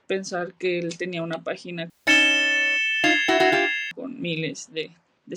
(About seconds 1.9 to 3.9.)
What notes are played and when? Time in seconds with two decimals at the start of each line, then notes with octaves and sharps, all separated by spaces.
2.07 C#4 D#4 A6 C#7 E7 G7
3.04 D#4 F4 G#6 C7 F7
3.28 E4 F#4
3.40 E4 F#4
3.52 F4 G4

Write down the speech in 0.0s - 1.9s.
pensar que él tenía una página